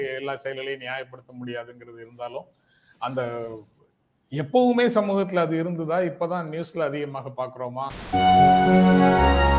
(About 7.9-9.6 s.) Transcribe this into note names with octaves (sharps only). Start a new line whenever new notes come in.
F#2 F#5
C#3
F#3
C#4
C#2 A#5